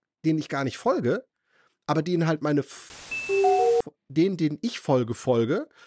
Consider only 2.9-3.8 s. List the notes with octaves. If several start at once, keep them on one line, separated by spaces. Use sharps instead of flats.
E7
G4
F#5
A#4